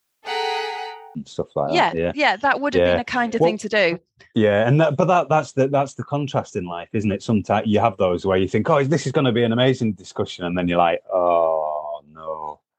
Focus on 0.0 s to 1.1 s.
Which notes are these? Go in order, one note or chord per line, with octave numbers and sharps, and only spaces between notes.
G#4 A4 F#5 G5 A#5 B6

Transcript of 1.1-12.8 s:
and stuff like Yeah, that. Yeah. yeah, that would have been Yeah. a kinder Well- thing to do. Yeah, and that, but that that's the that's the contrast in life, isn't it? Sometimes you have those where you think, oh, this is going to be an amazing discussion, and then you're like, oh no,